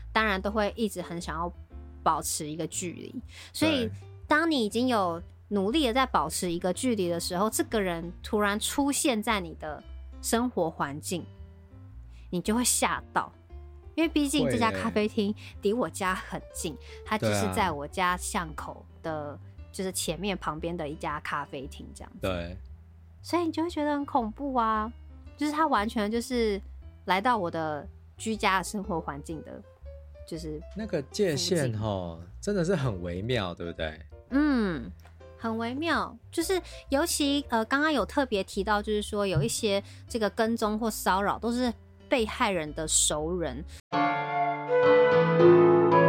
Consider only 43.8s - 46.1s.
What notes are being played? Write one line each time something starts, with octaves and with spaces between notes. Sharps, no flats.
D3 D4 C#5 F5
B4
D3 A3
E3 B3
A2 C#3 G#3 F4 A4
E3 C#5 B5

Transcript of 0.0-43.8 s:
当然都会一直很想要保持一个距离。所以，当你已经有努力的在保持一个距离的时候，这个人突然出现在你的生活环境，你就会吓到，因为毕竟这家咖啡厅离我家很近，它就是在我家巷口的，就是前面旁边的一家咖啡厅这样子。对，所以你就会觉得很恐怖啊，就是它完全就是来到我的居家的生活环境的，就是那个界限哦，真的是很微妙，对不对？嗯。很微妙，就是尤其呃，刚刚有特别提到，就是说有一些这个跟踪或骚扰都是被害人的熟人，